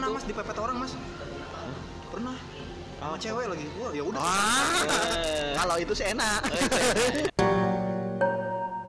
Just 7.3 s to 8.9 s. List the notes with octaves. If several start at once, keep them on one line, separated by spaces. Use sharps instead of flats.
A#2 F#3 G3
C#5 A#5